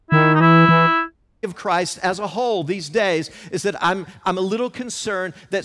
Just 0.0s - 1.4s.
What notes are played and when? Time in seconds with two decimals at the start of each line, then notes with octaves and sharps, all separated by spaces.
0.11 D#3 E4
0.35 D#4
0.40 E3 E4
0.69 E3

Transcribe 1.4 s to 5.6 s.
of Christ as a whole these days is that I'm, I'm a little concerned that